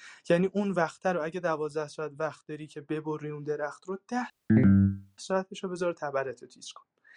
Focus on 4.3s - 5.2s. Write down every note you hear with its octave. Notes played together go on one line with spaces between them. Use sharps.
A2
C3
G2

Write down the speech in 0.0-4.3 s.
یعنی اون وقته رو اگه دوازده ساعت وقت داری که ببری اون درخت رو ده